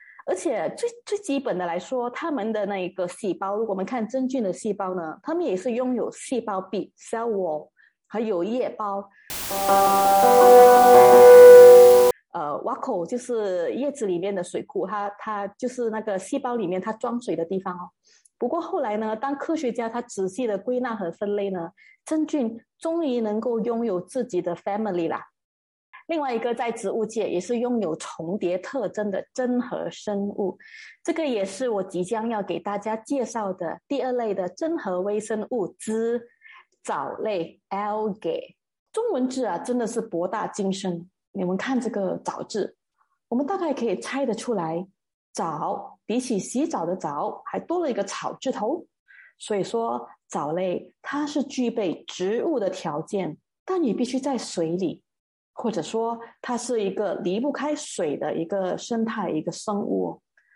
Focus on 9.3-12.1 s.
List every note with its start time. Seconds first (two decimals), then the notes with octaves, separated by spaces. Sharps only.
9.51 G3
9.69 G3
9.86 G3
10.05 G3
10.23 B3
10.41 F#4
10.59 B3
10.76 B4
10.94 B2
11.12 B2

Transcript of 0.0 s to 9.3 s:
而且最最基本的来说，它们的那一个细胞，如果我们看真菌的细胞呢，它们也是拥有细胞壁 （cell wall） 还有叶包，